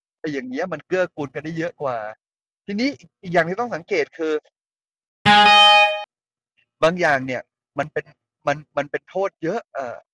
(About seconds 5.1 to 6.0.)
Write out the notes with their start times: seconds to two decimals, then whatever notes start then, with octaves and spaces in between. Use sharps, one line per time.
5.26 G#3 G#5
5.46 D#5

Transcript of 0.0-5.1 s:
ไอ้อย่างเงี้ยมันเกื้อกูลกันได้เยอะกว่าทีนี้อีกอย่างที่ต้องสังเกตคือ